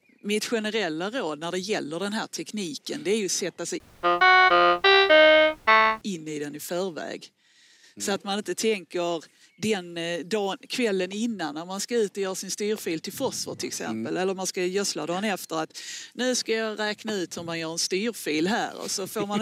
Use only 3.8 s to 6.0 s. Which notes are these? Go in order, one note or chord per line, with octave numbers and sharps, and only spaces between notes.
F3
F#4
F3
G4
D#4
A3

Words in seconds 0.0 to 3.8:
mitt generella råd när det gäller den här tekniken det är ju att sätta sig